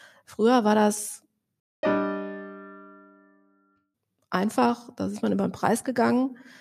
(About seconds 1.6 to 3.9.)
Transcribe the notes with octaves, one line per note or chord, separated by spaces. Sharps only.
G3 D4 D#5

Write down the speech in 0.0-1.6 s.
Früher war das